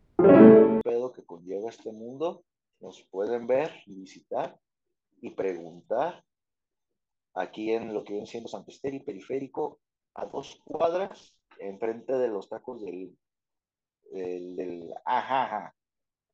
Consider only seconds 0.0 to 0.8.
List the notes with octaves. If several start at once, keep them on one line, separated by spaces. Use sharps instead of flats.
F3
G3
C#4
E4
A3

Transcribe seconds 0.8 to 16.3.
pedo que conlleva este mundo, nos pueden ver y visitar y preguntar aquí en lo que viene siendo San Esteri Periférico, a dos cuadras, enfrente de los tacos del, del, del ajá,